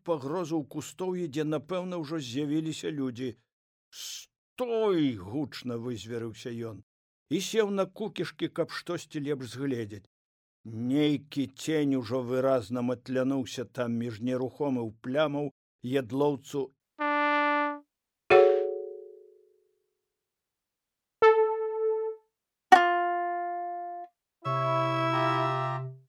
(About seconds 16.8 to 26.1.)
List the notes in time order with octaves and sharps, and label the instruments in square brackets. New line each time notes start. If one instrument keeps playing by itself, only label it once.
[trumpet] D4
[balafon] F#4 G#4 A4 C#5 F#5
[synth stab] A4
[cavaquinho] F4 F#4
[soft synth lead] C3 [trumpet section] E4 [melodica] C#5 [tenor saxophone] E5
[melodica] F4 G4 A#5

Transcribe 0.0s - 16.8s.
пагрозу ў кустоўі дзе напэўна ўжо з'явіліся людзі. Стой гучна вызверыўся ён і сеў на кукішкі каб штосьці лепш згледзець. Нейкі цень ужо выразна матлянуўся там між нерухомых плямаў ядлоўцу